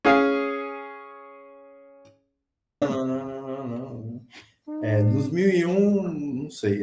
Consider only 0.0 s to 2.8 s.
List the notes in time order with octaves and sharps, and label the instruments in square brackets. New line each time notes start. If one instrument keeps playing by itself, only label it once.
[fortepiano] C#4 G#4 F5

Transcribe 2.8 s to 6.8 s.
Não, É, dos 1001, não sei,